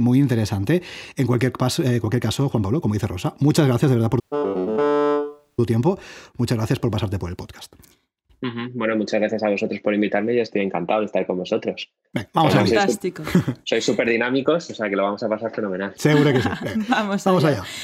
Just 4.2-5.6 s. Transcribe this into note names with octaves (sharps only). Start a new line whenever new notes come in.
D3
G2
F#2
A2
D3